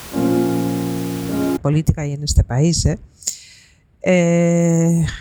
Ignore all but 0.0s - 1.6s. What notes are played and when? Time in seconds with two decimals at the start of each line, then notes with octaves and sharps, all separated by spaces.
0.12 A#2 F3 A#3 C#4 F4
1.29 G#3 C#4 F4 G#4